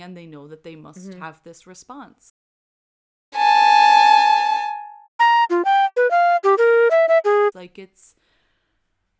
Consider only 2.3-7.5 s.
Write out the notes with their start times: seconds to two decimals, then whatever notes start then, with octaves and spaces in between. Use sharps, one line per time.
3.36 G#5 A5
5.19 A#5
5.50 F4
5.65 G5
5.97 B4
6.11 F5
6.44 G4
6.58 A#4
6.91 E5
7.08 E5
7.25 G#4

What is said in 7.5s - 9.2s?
Like it's